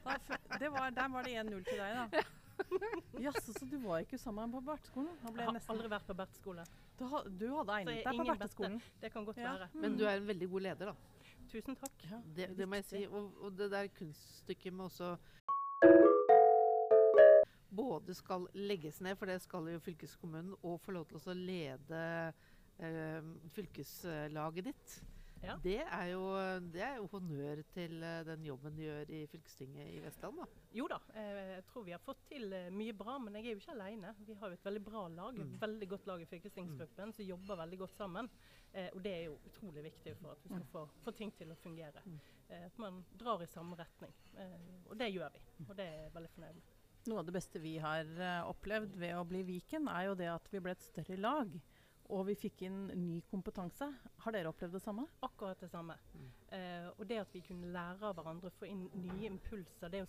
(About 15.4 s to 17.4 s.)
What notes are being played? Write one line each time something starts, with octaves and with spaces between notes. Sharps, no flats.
C#6
E4 F4 B4 C#5 E5 G#6
G#4 B4 D6
A4 B4 F5 F#5
A4 C5 E5
G#4 B4 C#5 D#5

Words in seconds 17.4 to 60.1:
både skal legges ned, for det skal jo fylkeskommunen, og få lov til å lede eh, fylkeslaget ditt. Ja. Det, er jo, det er jo honnør til eh, den jobben du gjør i fylkestinget i Vestland. Da. Jo da, eh, jeg tror vi har fått til eh, mye bra, men jeg er jo ikke alene. Vi har jo et veldig bra lag, et Mm. veldig godt lag i fylkestingsgruppen som jobber veldig godt sammen. Eh, og det er jo utrolig viktig for at vi skal få, få ting til å fungere. Mm. Eh, at man drar i samme retning. Eh, og det gjør vi, og det er jeg veldig fornøyd med. Noe av det beste vi har opplevd ved å bli Viken, er jo det at vi ble et større lag. Og vi fikk inn ny kompetanse. Har dere opplevd det samme? Akkurat det samme. Mm. Eh, og det at vi kunne lære av hverandre, få inn nye impulser, det å